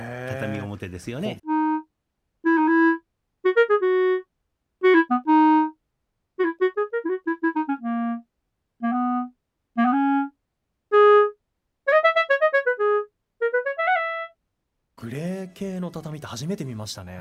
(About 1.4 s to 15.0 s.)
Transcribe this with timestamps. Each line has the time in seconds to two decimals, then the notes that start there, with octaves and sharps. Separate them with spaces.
1.46 D#4
2.45 E4
2.57 D#4
2.68 E4
3.45 F#4
3.57 A#4
3.70 G#4
3.82 F#4
4.83 F#4
4.95 E4
5.10 B3
5.28 D#4
6.39 F#4
6.44 E4
6.61 F#4
6.77 G#4
6.93 A#4
7.05 E4
7.10 F#4
7.27 E4
7.43 E4
7.56 D#4
7.68 C#4
7.80 A#3
8.82 A#3
8.92 B3
9.77 A#3
9.85 B3
9.92 C#4
10.93 G#4
11.88 C#5
11.92 D#5
12.04 E5
12.16 E5
12.30 C#5
12.41 D#5
12.54 C#5
12.66 B4
12.79 G#4
13.41 A#4
13.53 B4
13.66 C#5
13.78 E5
13.87 F#5
13.96 E5